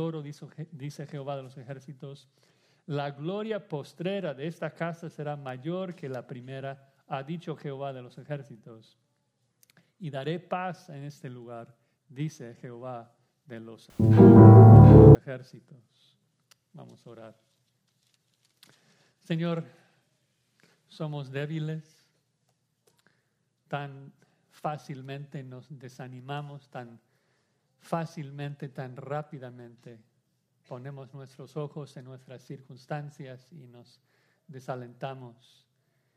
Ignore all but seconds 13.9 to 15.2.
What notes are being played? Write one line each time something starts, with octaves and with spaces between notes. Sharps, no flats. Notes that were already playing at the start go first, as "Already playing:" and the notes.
A2
E3 G3 A#3
A2
E3 G3 A#3
D2
C#3 E3 A3